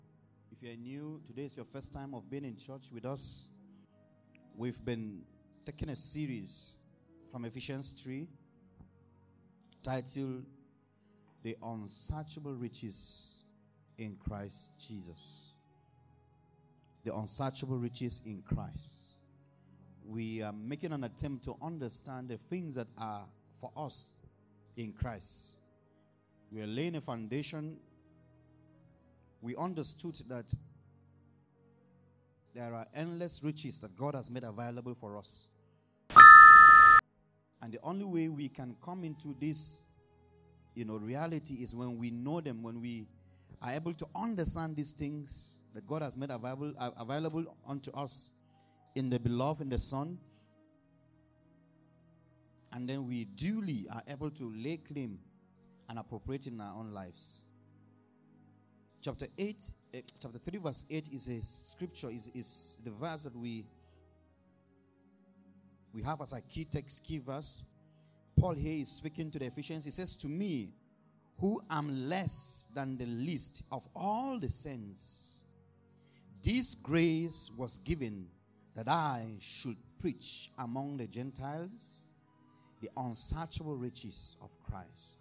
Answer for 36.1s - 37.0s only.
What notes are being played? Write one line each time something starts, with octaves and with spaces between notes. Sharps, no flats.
D#6 E6 A6